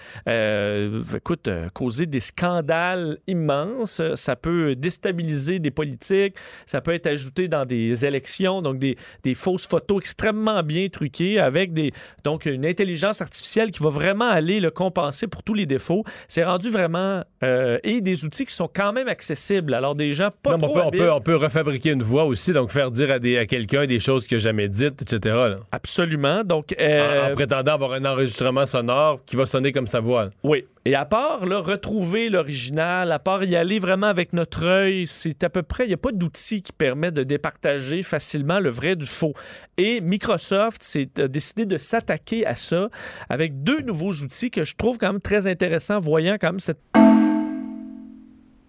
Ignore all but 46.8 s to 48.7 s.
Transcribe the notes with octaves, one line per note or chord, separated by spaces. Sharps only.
A3 C4 D#4 E5